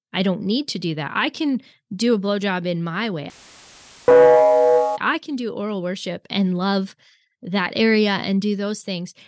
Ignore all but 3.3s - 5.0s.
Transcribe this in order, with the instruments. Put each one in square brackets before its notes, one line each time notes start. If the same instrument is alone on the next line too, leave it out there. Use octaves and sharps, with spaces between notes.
[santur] C#4 D#5 G#5 [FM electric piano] B4